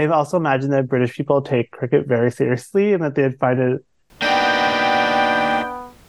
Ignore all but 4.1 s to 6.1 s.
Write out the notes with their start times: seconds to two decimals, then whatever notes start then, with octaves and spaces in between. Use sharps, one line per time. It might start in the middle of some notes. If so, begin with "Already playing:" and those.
4.22 A#3 B3 D4 D#4 F#4 G5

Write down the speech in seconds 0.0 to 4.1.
also imagine that British people take cricket very seriously and that they'd find it